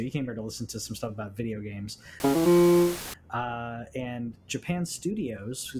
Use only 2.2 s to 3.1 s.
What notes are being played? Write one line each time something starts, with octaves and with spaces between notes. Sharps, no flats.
C#3
E3
F3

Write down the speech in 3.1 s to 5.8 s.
uh, and Japan Studios.